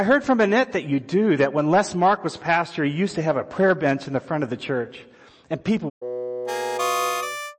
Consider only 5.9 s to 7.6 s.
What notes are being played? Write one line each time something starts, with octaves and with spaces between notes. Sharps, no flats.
B2
A#3 G#4
F4 C#6 D#6
D5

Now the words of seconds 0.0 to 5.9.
heard from Annette that you do, that when Les Mark was pastor, he used to have a prayer bench in the front of the church. And people